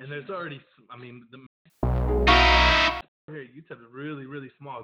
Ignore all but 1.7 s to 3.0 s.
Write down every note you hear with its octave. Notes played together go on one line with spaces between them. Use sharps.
B1
G#3
D#4 E4 F#4 F5 C#6